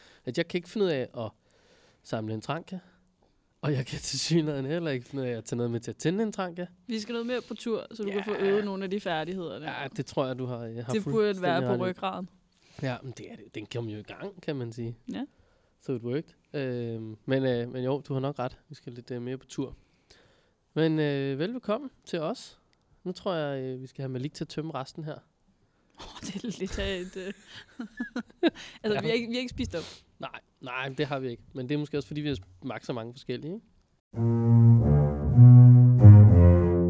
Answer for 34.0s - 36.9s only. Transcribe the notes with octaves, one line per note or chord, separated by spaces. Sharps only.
A#2
D2
B2
G#2
F2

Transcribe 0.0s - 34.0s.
at jeg kan ikke finde ud af at samle en tranka, og jeg kan til synligheden heller ikke finde ud af at tage noget med til at tænde en tranka. Vi skal noget mere på tur, så du Ja. kan få øvet nogle af de færdigheder. Der. Ja, det tror jeg, du har, har det burde være på ryggraden. Ja, men det er det. Den kom jo i gang, kan man sige. Ja. So it worked. Øhm, men, øh, men jo, du har nok ret. Vi skal lidt øh, mere på tur. Men øh, velbekomme til os. Nu tror jeg, øh, vi skal have Malik til at tømme resten her. Oh, det er lidt af et... Øh... altså, Ja. vi, har ikke, vi har ikke spist op. Nej, nej, det har vi ikke. Men det er måske også, fordi vi har smagt så mange forskellige, ikke?